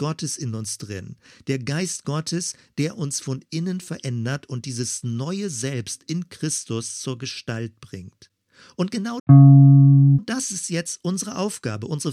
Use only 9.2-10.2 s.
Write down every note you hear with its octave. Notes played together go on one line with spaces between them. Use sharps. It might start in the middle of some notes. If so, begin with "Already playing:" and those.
C#3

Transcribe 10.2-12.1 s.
das ist jetzt unsere Aufgabe, unsere